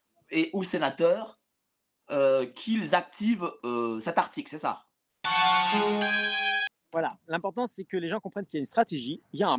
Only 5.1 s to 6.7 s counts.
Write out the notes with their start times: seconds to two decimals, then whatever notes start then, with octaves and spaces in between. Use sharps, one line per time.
5.25 F4 F#5 A5 C#6
5.72 G#3
6.02 G5 G#6 D#7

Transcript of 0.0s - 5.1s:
et ou sénateurs euh, qu'ils activent euh, cet article, c'est ça?